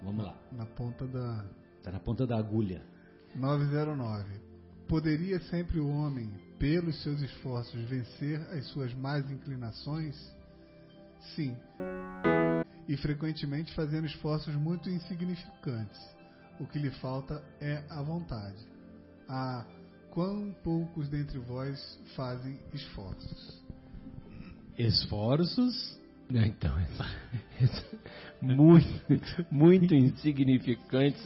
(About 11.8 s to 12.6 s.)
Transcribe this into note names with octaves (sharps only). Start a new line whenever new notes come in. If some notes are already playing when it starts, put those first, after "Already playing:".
Already playing: F#3 C#4 F#4
E3 B3 G#4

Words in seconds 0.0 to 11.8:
Vamos lá. Na ponta da. Tá na ponta da agulha. 909. Poderia sempre o homem, pelos seus esforços, vencer as suas más inclinações? Sim,